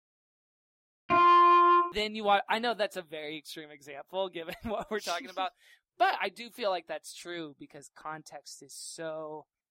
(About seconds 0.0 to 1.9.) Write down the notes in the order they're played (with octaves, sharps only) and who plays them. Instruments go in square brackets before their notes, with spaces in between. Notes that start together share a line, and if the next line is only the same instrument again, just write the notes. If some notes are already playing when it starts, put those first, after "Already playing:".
[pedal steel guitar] F4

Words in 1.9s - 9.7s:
then you watch, I know that's a very extreme example given what we're talking about, but I do feel like that's true because context is so